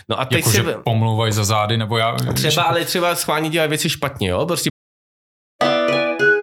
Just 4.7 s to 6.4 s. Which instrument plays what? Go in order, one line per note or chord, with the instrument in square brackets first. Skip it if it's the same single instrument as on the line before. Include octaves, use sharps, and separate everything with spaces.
[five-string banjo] B3 [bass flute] E4 [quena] D5 [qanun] E5 C6
[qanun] B4 G#5
[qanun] G#4 [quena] F#6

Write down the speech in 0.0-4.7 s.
No a teď jako, se... pomlouvají za zády, nebo já... Třeba, ale třeba schválně dělají věci špatně, jo? prostě